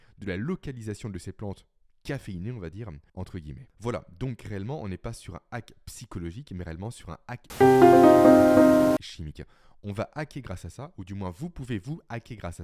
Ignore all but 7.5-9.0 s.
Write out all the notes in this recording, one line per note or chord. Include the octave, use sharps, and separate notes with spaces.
C3 G4
F4
C4
D#4
C4 D#4
C4 D#4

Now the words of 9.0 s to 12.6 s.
chimique. On va hacker grâce à ça, ou du moins vous pouvez vous hacker grâce à